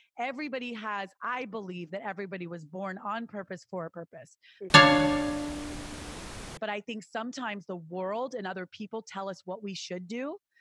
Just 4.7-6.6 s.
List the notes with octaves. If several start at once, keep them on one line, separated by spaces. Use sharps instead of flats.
D4 C#5 F5